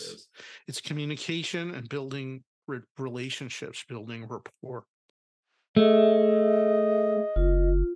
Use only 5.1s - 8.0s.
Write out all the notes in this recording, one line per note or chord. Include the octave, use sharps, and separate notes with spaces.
A3 G#4 D#5 E5
F#1 F4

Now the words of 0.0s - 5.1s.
it is. It's communication and building re- relationships, building rapport.